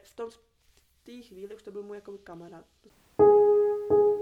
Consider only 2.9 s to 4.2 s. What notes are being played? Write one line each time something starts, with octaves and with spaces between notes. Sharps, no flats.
G#4
G#4